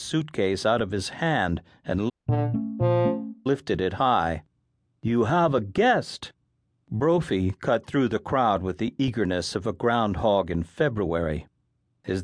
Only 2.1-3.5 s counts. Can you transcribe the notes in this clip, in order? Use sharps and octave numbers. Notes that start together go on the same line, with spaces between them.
A#2 D3
A3 C#4
A#2 F3
A3 C#4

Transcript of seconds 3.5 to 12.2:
lifted it high. You have a guest. Brophy cut through the crowd with the eagerness of a groundhog in February. Is